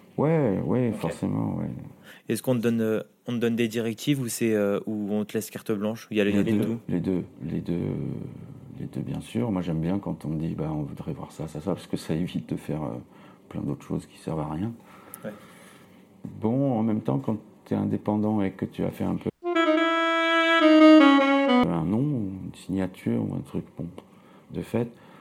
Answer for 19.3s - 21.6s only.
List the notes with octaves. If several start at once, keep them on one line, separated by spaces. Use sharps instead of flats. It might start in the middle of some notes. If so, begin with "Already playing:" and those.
F4
E4
D#4
E4
D#4
D#4
C#4
C#4
B3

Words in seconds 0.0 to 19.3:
ouais, ouais, forcément, ouais. Est-ce qu'on te donne, euh, on te donne des directives ou c'est euh, ou on te laisse carte blanche Il y a les, deux, deux. les deux, les deux, les deux, bien sûr. Moi, j'aime bien quand on me dit, bah, on voudrait voir ça, ça, ça, parce que ça évite de faire euh, plein d'autres choses qui servent à rien. Ouais. Bon, en même temps, quand tu es indépendant et que tu as fait un peu